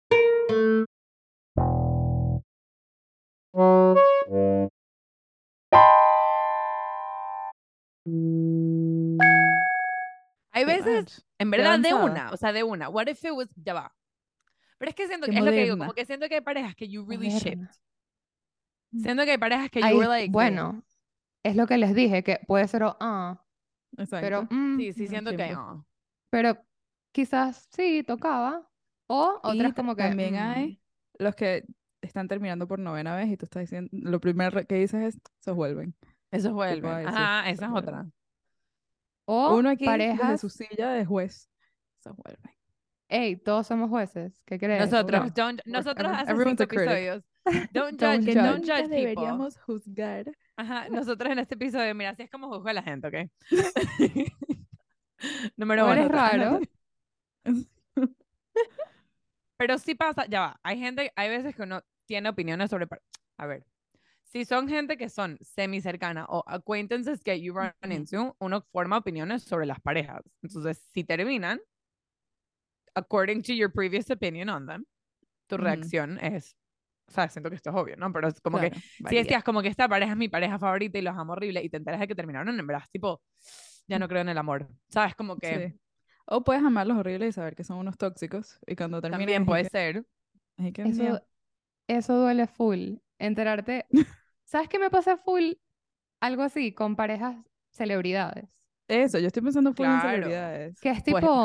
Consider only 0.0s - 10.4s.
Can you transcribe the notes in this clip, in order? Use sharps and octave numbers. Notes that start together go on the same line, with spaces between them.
A#4
A3
E1
F#3
C#5
G2
D#5 G5 A5 B5 C6
E3
F#5 G#6 C#7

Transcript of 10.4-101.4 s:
Hay veces, en verdad, de una, o sea, de una. What if it was, ya va. Pero es que siento que es lo que digo, como que siento que hay parejas que you really shipped. Siento que hay parejas que you were like, bueno, es lo que les dije, que puede ser o ah, Exacto. Pero, mm, Sí, sí, siento que no. pero quizás sí tocaba. O Y otras ta- como que. también mm, hay los que están terminando por novena vez y tú estás diciendo, lo primero que dices es, se vuelven. Eso Tipo, vuelve. ay, sí, Ajá, esa es vuelven. otra. O Uno aquí desde parejas. su silla de juez, se vuelven. Hey, todos somos jueces. ¿Qué crees? Nosotros, no. don't- nosotros hace everyone's cinco episodios. Don't Don't judge, judge. don't judge people. deberíamos juzgar. Ajá, nosotros en este episodio, mira, así es como juzgo a la gente, ¿ok? Número uno. raro. Pero sí pasa, ya va. Hay gente, hay veces que uno tiene opiniones sobre. A ver, si son gente que son semi cercana o acquaintances que you run into, uno forma opiniones sobre las parejas. Entonces, si terminan, according to your previous opinion on them, tu reacción es. O sea, siento que esto es obvio, ¿no? Pero es como que Claro, si varía. decías como que esta pareja es mi pareja favorita y los amo horrible y te enteras de que terminaron, en verdad, es tipo, ya no creo en el amor. ¿Sabes? Como que Sí. O puedes amarlos horribles y saber que son unos tóxicos y cuando terminan también puede que- ser. que, Eso, eso duele full. Enterarte. ¿Sabes qué me pasa full? Algo así, con parejas celebridades. Eso, yo estoy pensando full en Claro. celebridades. Que es Pues, tipo.